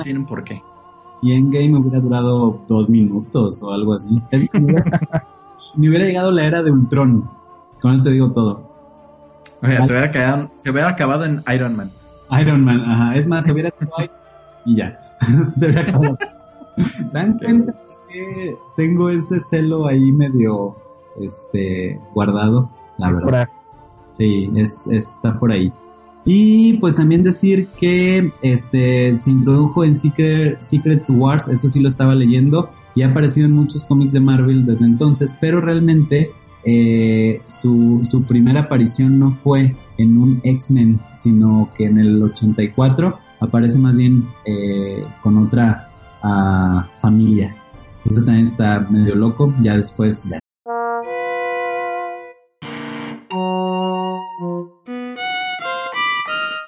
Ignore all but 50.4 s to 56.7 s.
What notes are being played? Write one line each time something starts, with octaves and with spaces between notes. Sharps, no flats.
A#3
F4 B4
D3 A#3
F#3 F#4 A#5
F3 F4
B3
F#5
C5 F5
B5 D6
D#5 F6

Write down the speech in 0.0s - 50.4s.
tiene un porqué. Y en game hubiera durado dos minutos o algo así. Es que me, hubiera, me hubiera llegado la era de Ultron. Con eso te digo todo. O sea, se hubiera, quedado, se hubiera acabado en Iron Man. Iron Man, ajá. Es más, se hubiera Man y ya. se hubiera acabado. ¿Se dan cuenta que tengo ese celo ahí medio este guardado? La verdad. Sí, es, está por ahí. Y pues también decir que este se introdujo en Secret, Wars, eso sí lo estaba leyendo, y ha aparecido en muchos cómics de Marvel desde entonces, pero realmente eh, su, su primera aparición no fue en un X-Men, sino que en el 84 aparece más bien eh, con otra ah, familia. Eso también está medio loco. Ya después, ya